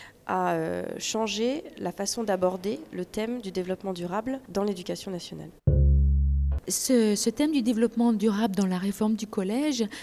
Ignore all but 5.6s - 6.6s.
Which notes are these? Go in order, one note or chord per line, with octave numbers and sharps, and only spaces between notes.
C#2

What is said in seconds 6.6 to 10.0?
Ce, thème du développement durable dans la réforme du collège